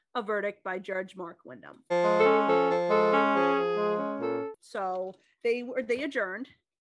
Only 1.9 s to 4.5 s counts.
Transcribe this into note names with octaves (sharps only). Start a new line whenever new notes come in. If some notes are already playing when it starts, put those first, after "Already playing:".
Already playing: F3
G#3
A4
C#4
F3 A4
F3
G#3 A4
C#4
F3 G#4
F3
G#3
C#4
A#2 A4